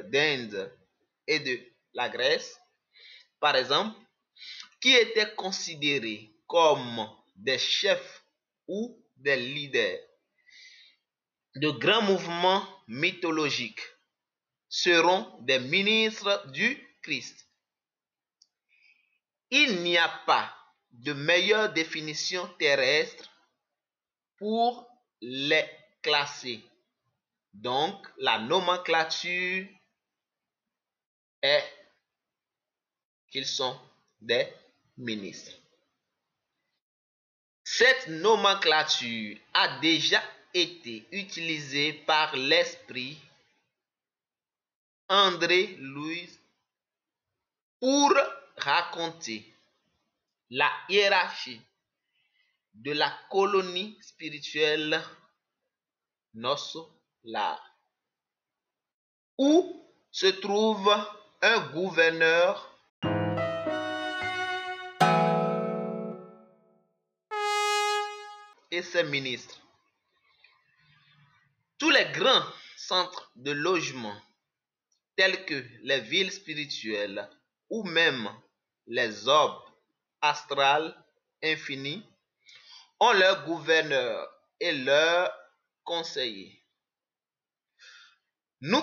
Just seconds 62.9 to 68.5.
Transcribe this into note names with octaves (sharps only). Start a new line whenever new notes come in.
G#2 E3 F7
D#5 E5
D#4 F#4 F#5
C7
E3 F#3 A3 F#5 G#5
G#4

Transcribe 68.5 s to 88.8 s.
et ses ministres. Tous les grands centres de logement, tels que les villes spirituelles ou même les orbes astrales infinis, ont leur gouverneur et leurs conseillers. Nous